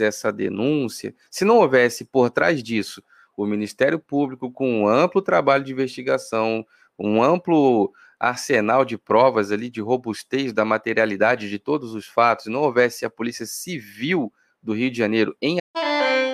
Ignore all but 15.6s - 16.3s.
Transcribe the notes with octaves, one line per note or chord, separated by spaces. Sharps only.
E4
D4
C4